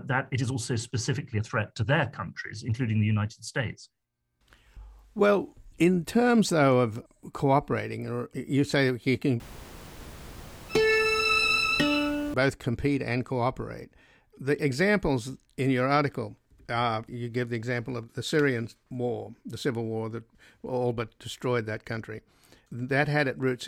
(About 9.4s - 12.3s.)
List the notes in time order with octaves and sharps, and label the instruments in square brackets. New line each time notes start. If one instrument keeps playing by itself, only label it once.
[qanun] A4 [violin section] E6
[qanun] D4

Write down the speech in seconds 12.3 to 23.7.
both compete and cooperate. The examples in your article uh, you give the example of the Syrian war, the civil war that all but destroyed that country. That had its roots